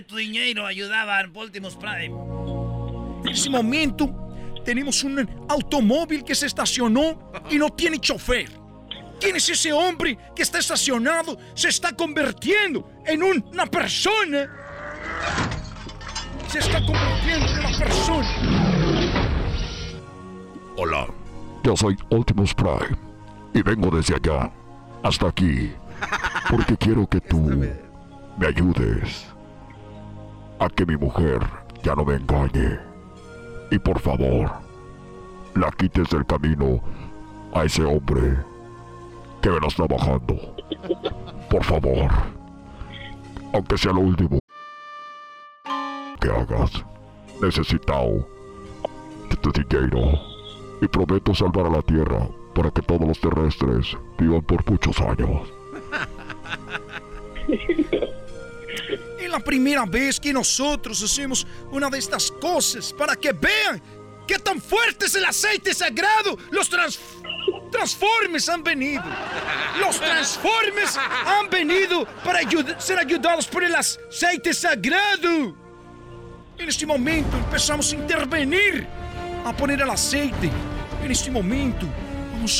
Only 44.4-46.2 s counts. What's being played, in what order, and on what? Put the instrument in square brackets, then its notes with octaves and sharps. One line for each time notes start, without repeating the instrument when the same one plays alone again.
[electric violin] D5
[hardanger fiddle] C#4 [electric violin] D5 [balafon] A5 C6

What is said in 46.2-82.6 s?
que hagas, necesitado de tu dinero y prometo salvar a la Tierra para que todos los terrestres vivan por muchos años. Es la primera vez que nosotros hacemos una de estas cosas para que vean qué tan fuerte es el aceite sagrado. Los trans transformes han venido. Los transformes han venido para ser ayudados por el aceite sagrado. En este momento empezamos a intervenir, a poner el aceite. En este momento, vamos